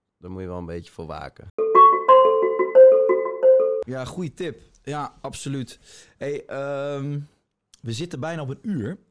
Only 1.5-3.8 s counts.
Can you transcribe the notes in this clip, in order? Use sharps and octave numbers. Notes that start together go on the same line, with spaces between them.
A4
F#4 C#6
F#4
C5 C6
A4
F#4
F#4
C5
A4
F#4
F#4
C5
A4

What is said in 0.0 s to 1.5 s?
daar moet je wel een beetje voor waken.